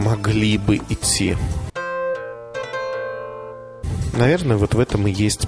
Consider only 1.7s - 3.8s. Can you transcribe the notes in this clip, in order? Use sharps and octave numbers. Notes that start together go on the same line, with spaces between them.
F3 C5
A#2
A3 C5
B4
C5
A#2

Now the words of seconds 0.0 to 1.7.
могли бы идти.